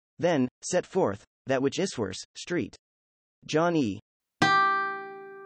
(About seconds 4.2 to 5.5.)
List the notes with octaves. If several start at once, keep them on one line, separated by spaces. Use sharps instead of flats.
G4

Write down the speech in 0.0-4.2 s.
Then, set forth, that which iswers, street. John E.